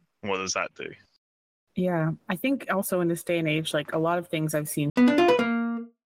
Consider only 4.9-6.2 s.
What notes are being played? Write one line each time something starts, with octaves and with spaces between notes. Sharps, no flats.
B3
D4
F4
B4
A#3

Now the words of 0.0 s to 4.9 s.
What does that do? Yeah. I think also in this day and age, like a lot of things I've seen